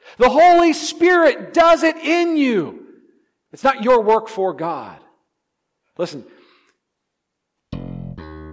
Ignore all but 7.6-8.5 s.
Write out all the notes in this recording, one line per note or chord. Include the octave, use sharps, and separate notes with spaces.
F1
D#2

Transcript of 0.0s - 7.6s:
The Holy Spirit does it in you. It's not your work for God. Listen,